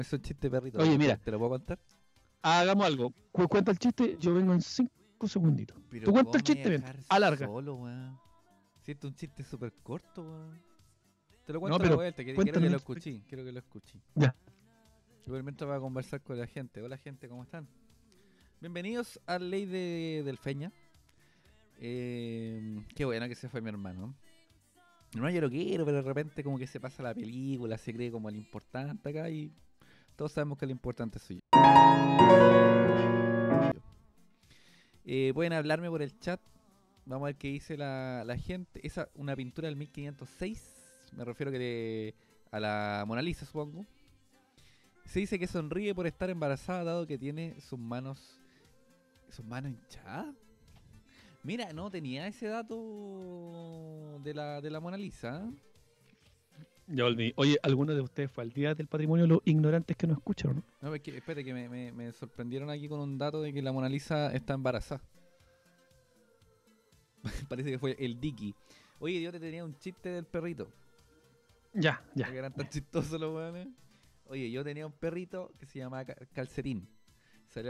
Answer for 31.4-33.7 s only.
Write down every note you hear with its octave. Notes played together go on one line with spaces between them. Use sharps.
C#3 E3 A#5
G#5
A#5
A#2 F#3 A#5
C#5
B4
C#5
A#2 F#3
C#3 E3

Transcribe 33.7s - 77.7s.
yo. Eh, pueden hablarme por el chat. Vamos a ver qué dice la, la gente. Esa una pintura del 1506. Me refiero que de- a la Mona Lisa, supongo. Se dice que sonríe por estar embarazada dado que tiene sus manos sus manos hinchadas. Mira, no tenía ese dato de la, de la Mona Lisa. Ya volví. Oye, ¿alguno de ustedes fue al día del patrimonio los ignorantes que no escucharon? no? No, es que, espérate, que me, me- me sorprendieron aquí con un dato de que la Mona Lisa está embarazada. Parece que fue el Dicky. Oye, yo te tenía un chiste del perrito. Ya, ya. Porque eran tan chistosos los weones. Oye, yo tenía un perrito que se llamaba Ca- Calcetín. Salió